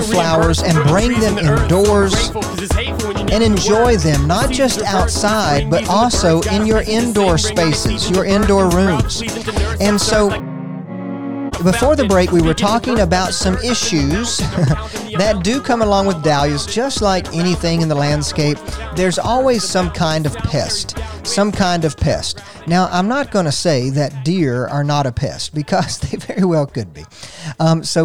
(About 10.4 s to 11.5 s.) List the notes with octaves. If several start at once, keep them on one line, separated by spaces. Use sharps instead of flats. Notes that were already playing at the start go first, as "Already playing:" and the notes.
Already playing: C3 D#3 F#3
A#2 F#3 C#4